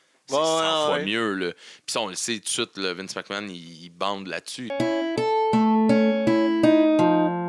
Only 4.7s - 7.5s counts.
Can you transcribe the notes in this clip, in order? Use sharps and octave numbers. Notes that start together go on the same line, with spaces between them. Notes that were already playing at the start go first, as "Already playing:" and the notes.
Already playing: C#4
E4
A4
A3
C#4
E4
D#4
F3